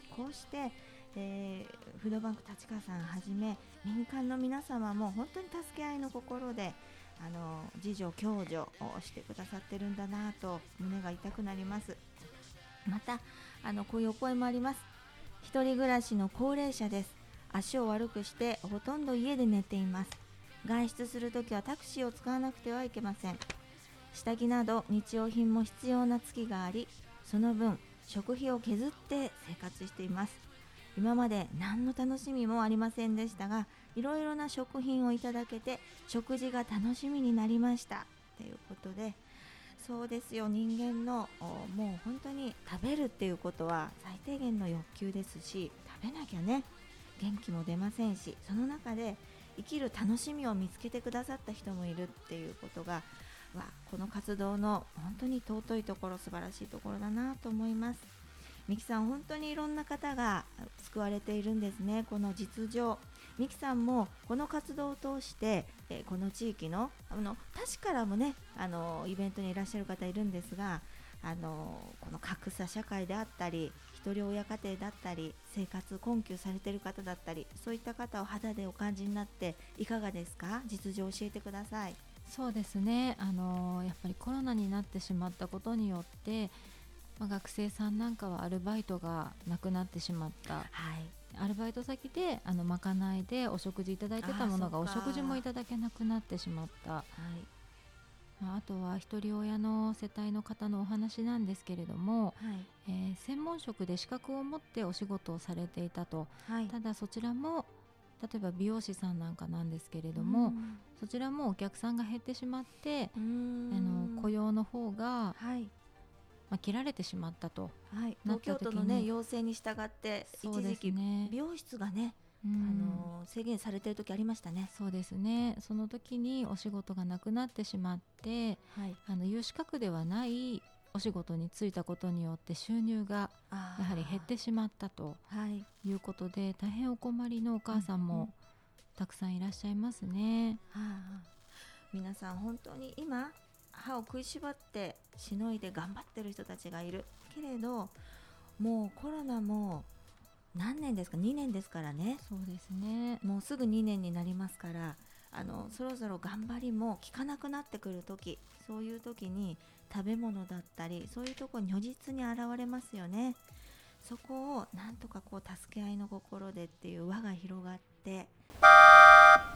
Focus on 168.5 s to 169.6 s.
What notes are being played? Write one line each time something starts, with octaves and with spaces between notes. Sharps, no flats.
D#5 F5 G5 D6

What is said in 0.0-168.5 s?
こうして、えー、フードバンク立川さんはじめ民間の皆様も本当に助け合いの心であの自助共助をしてくださってるんだなと胸が痛くなります。またあのこういうお声もあります。一人暮らしの高齢者です。足を悪くしてほとんど家で寝ています。外出するときはタクシーを使わなくてはいけません。下着など日用品も必要な月がありその分食費を削って生活しています。今まで何の楽しみもありませんでしたがいろいろな食品をいただけて食事が楽しみになりました。ということでそうですよ。人間のもう本当に食べるっていうことは最低限の欲求ですし食べなきゃね元気も出ませんしその中で生きる楽しみを見つけてくださった人もいるっていうことがはこの活動の本当に尊いところ素晴らしいところだなと思います。ミキさん本当にいろんな方が救われているんですね。この実情。ミキさんもこの活動を通して、えこの地域のあの他市からもねあのイベントにいらっしゃる方いるんですがあのこの格差社会であったり一人親家庭だったり生活困窮されている方だったりそういった方を肌でお感じになっていかがですか？実情を教えてください。そうですね。あのやっぱりコロナになってしまったことによって、まあ、学生さんなんかはアルバイトがなくなってしまった、はい、アルバイト先であのまかないでお食事いただいてたものがお食事もいただけなくなってしまった。はい。まあ、あとは一人親の世帯の方のお話なんですけれども、はい、えー、専門職で資格を持ってお仕事をされていたと、はい、ただそちらも例えば美容師さんなんかなんですけれども、うん、そちらもお客さんが減ってしまって、あの雇用の方が、はい、まあ、切られてしまったと、はい、東京都の、ね、要請に従って一時期、美容室がねあの制限されてる時ありましたね。そうですね。その時にお仕事がなくなってしまって、はい、あの有資格ではないお仕事に就いたことによって収入がやはり減ってしまったとい。うことで、はい、大変お困りのお母さんもたくさんいらっしゃいますね。はあ、皆さん本当に今歯を食いしばってしのいで頑張ってる人たちがいるけれどもうコロナも 何年ですか？2年ですからね。そうですね。もうすぐ2年になりますから あのそろそろ頑張りも効かなくなってくる時そういう時に食べ物だったりそういうとこ如実に現れますよね。そこをなんとかこう助け合いの心でっていう輪が広がって、